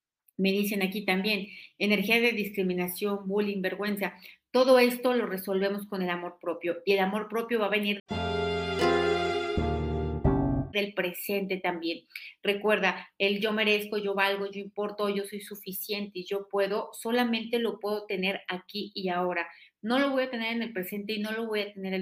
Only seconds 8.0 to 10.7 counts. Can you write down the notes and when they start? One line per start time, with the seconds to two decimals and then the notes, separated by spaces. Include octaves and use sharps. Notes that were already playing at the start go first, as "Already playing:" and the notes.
8.11 F2 A3 G4 G#4 F5
8.79 C4 F4 B4
9.57 D#2 A#2 D3
10.24 F#1 B1 C#4 E4 G4